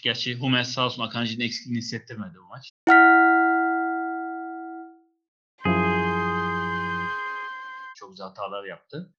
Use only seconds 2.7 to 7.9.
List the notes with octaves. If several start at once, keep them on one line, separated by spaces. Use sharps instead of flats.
E4 F#5 F6 B6
F#2 F3 E4 G#4 C6 G6